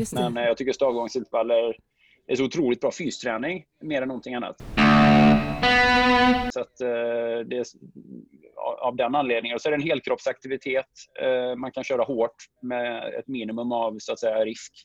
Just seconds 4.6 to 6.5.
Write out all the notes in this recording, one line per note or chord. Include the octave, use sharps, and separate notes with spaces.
D2
B3